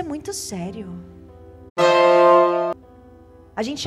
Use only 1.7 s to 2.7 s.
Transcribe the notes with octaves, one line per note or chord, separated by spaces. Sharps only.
F3 C5 D#5 E5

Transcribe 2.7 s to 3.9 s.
A gente